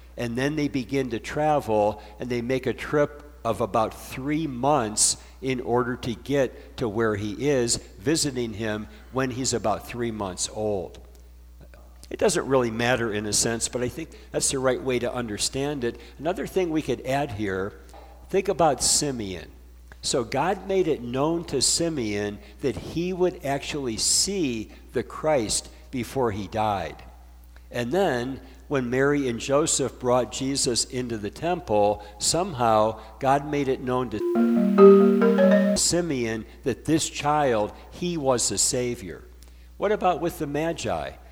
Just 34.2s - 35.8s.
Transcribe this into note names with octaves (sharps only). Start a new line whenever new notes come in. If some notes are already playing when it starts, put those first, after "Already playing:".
Already playing: F4
A#3
G3
G3 G4
A#3
G3 A#4
G3 C#5
D#5